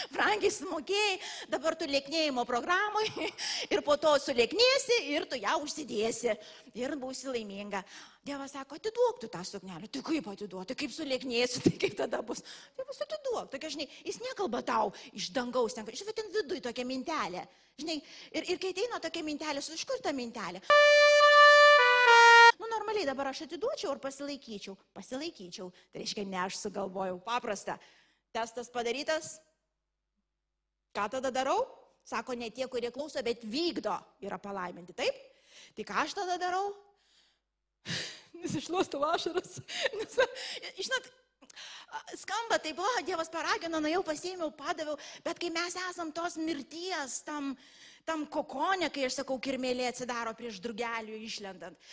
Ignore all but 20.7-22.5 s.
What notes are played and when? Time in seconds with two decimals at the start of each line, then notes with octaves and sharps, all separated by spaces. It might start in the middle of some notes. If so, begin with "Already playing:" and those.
Already playing: D5
21.21 D5
21.78 B4
22.07 A#4